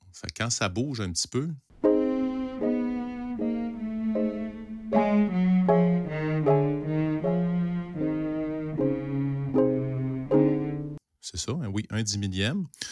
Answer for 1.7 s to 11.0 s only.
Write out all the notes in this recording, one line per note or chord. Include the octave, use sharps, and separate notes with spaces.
C4 D#4 G#4 C5 D#5
B3 D#4 G#4 C5 D#5
A#3 D#4 G#4 C5 D#5
A3
D#4 G#4 C5 D#5
G#3 G#4 C#5 E5 G#5
F#3
F3 G#4 C#5 E5 G#5
D#3
D3 G#4 C#5 E5 G#5
D#3
F3 G#4 C#5 E5 G#5
D#3 C4 D#4 G#4 C5
C#3 C4 D#4 G#4 C5
C3 C4 D#4 G#4 C5
D3 C4 D#4 G#4 C5